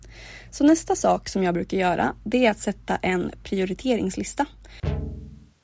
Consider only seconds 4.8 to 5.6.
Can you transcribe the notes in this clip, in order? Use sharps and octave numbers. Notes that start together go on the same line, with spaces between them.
B1 E2 B2 D3 G#3 A3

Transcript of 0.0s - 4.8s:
Så nästa sak som jag brukar göra det är att sätta en prioriteringslista.